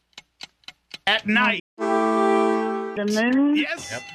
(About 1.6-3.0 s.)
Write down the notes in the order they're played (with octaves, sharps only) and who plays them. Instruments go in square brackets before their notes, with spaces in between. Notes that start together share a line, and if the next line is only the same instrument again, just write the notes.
[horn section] A3 E4 G4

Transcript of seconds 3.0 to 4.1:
the moon? Yes.